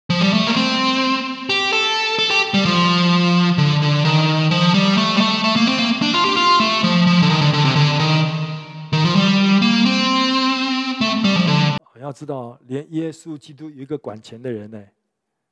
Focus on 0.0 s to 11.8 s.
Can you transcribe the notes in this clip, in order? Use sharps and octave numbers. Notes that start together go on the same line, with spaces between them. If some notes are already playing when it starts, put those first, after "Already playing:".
F3
G3
A3
A#3
C4
G4
A4
A4
G4
G3
F3
D3
D3
D#3
F3
G3
A3
G3
A3
A3
A#3
C4
A#3
D4
F4
G4
F4
A3
F3
F3
D3
D#3
D3
D3
C3
D3
D#3
D#3
F3
G3
A#3
C4
A3
G3
F3
D3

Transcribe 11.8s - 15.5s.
你要知道，连耶稣基督有一个管钱的人呢。